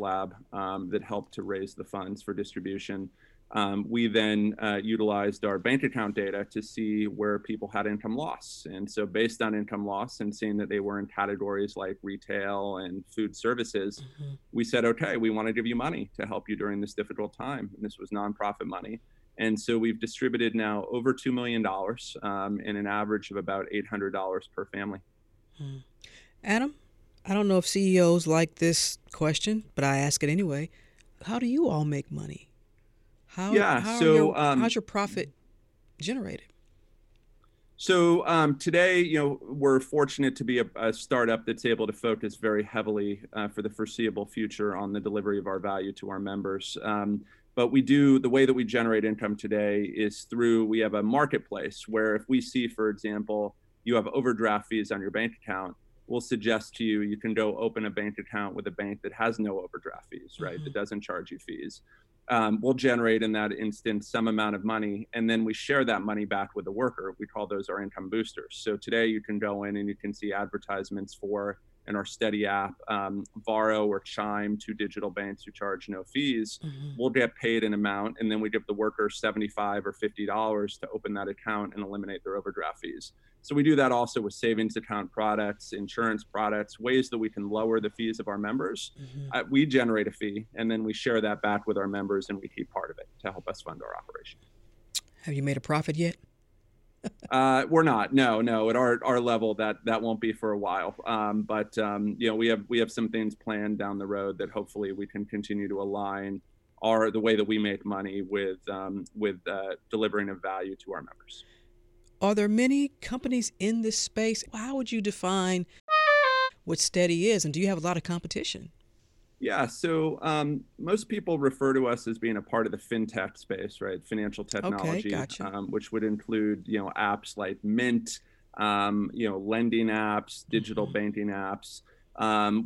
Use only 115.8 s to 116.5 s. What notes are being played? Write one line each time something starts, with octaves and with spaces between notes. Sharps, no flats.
D#5
D5
C5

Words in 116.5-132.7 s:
what Steady is, and do you have a lot of competition? Yeah, so um, most people refer to us as being a part of the fintech space, right? Financial technology, okay, gotcha. um, which would include you know apps like Mint, um, you know lending apps, digital mm-hmm. banking apps. Um,